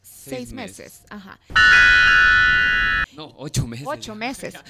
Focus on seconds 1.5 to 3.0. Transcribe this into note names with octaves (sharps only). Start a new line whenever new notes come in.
E6 F#6 A6 A#6 F7
F6 G#6 B6 D#7
F6 F#6 G#6 F7